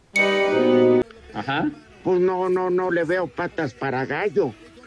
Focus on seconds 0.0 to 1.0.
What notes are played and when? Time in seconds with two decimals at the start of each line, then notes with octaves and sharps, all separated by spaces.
0.16 G3 D#4 G4 B4 C#7
0.52 A#2 B3 D#4 F#4 C5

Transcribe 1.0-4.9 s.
Ajá. pues no, no, no le veo patas para gallo.